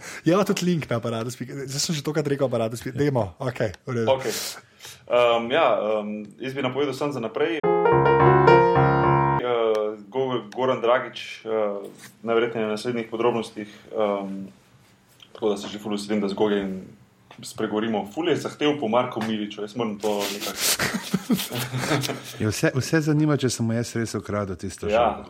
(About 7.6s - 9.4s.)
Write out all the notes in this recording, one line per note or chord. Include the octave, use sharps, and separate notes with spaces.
F3 G#4
A#4
C#2
A#4
C#2
F#4
F3 A#4
C#2
C#2